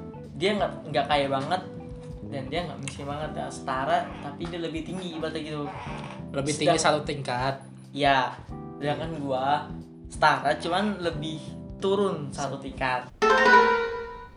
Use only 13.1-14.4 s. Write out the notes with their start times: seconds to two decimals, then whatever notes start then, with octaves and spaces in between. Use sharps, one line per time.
13.22 A4
13.30 C5
13.38 A#5
13.45 B4
13.53 A#4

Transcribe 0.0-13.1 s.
Dia nggak nggak kaya banget dan dia nggak miskin banget. Ya setara tapi dia lebih tinggi ibaratnya gitu. Lebih Sedang- tinggi satu tingkat. Ya sedangkan gua setara cuman lebih turun satu tingkat.